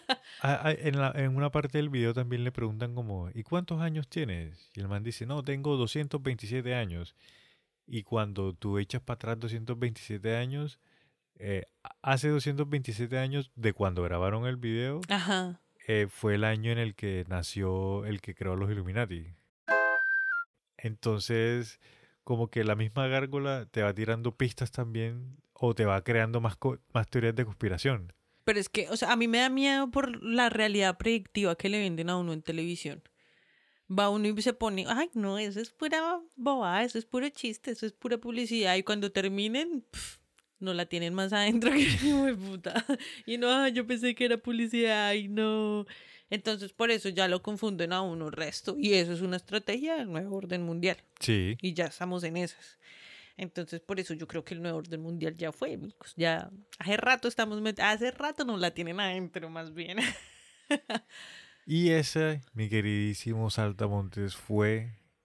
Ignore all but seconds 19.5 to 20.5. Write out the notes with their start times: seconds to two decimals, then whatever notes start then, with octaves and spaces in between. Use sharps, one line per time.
19.68 E4 G#4 C5 G6
20.32 F6